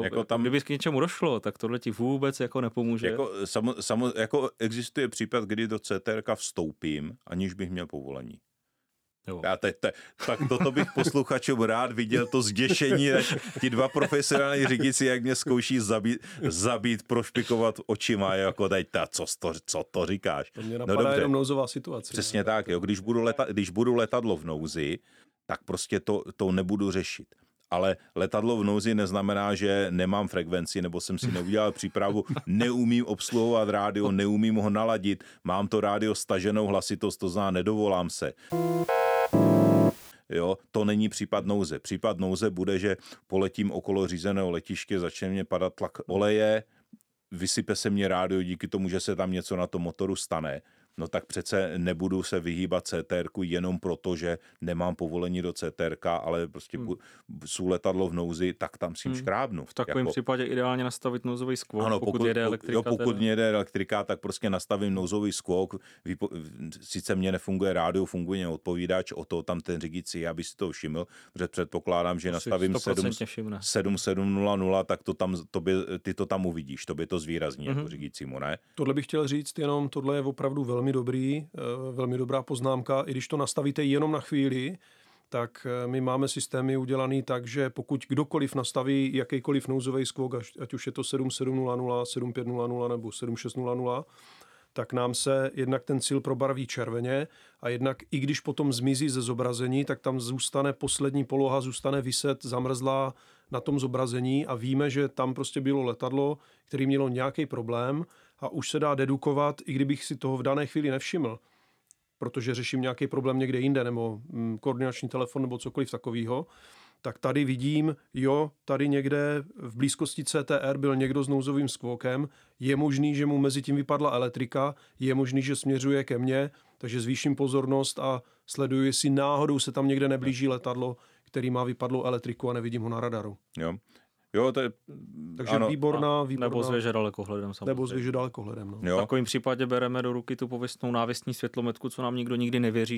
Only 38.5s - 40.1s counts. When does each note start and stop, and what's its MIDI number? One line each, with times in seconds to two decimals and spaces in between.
38.52 38.83 52
38.52 38.83 65
38.89 39.26 70
38.89 39.26 72
38.89 39.26 76
38.89 39.26 78
38.89 39.26 80
39.33 39.89 45
39.33 39.89 51
39.33 39.89 53
39.33 39.89 55
39.33 39.89 61
39.33 39.89 64